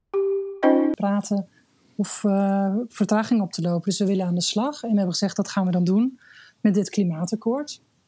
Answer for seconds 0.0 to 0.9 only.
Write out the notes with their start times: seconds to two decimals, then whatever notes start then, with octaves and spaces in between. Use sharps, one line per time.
0.14 G4
0.63 C#4 D#4 F4 C5 D#5 G5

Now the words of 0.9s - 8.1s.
praten of vertraging op te lopen. Dus we willen aan de slag en we hebben gezegd dat gaan we dan doen met dit klimaatakkoord.